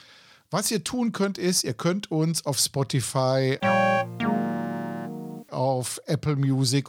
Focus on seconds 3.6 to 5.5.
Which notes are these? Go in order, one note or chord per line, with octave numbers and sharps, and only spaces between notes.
A#2 F3 G3 C#5 G5
A#2 D#3 F#3 G#3 A#3